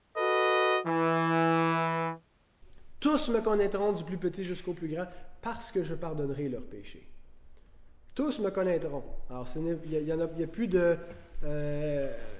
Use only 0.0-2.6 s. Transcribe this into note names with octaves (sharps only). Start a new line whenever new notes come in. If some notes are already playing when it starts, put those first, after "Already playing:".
F#4 A4 B4 D#5
E3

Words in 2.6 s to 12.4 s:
tous me connaîtront du plus petit jusqu'au plus grand parce que je pardonnerai leurs péchés. Tous me connaîtront. Alors, il n'y a, plus de. Euh,